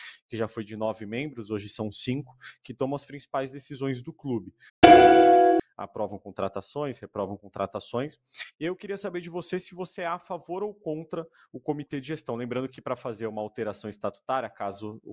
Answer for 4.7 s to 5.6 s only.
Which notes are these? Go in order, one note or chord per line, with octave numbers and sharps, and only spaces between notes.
E4 F#4 B4 F5 F#5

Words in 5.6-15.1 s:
Aprovam contratações, reprovam contratações. E eu queria saber de você se você é a favor ou contra o comitê de gestão. Lembrando que para fazer uma alteração estatutária, caso o